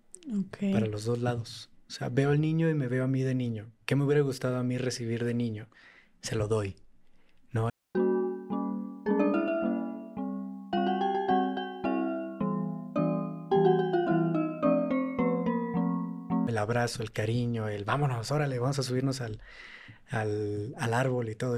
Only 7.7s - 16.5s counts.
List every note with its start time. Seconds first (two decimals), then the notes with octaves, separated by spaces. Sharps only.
7.95 G3 A#3 C#4 F#4
8.50 G3 A#3 C#4
9.06 G3 G#3 A#3 C#4 G#4
9.19 D4 D5
9.34 E4 E5
9.48 E4 E5
9.62 G3 A#3 C#4
10.17 G3 C4
10.73 G3 C4 F4 F5
10.87 F#4 F#5
11.01 G4 G5
11.15 G4 G5
11.28 G3 C4 F#4 F#5
11.57 F#4 F#5
11.84 G3 C4 E4 E5
12.40 E3 G3 B3
12.96 E3 G3 B3 D4 D5
13.51 E3 G3 B3 G4 G5
13.65 F#4 F#5
13.79 F#4 F#5
13.93 F4 F5
14.06 E3 G3 B3 E4 E5
14.34 D#4 D#5
14.63 F3 A3 C4 D4 D5
14.90 C4 C5
15.19 F3 A3 B3 C4 B4
15.46 A#3 A#4
15.74 F3 A3 C4
16.30 F3 A3 C4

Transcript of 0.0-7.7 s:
Para los dos lados. O sea, veo al niño y me veo a mí de niño. ¿Qué me hubiera gustado a mí recibir de niño? Se lo doy. ¿no?